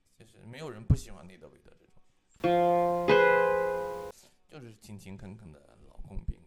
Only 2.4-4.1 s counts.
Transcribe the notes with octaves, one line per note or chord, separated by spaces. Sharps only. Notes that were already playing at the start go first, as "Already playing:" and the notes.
F3
G#4 B4 C5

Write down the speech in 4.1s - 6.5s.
就是勤勤恳恳的老工兵。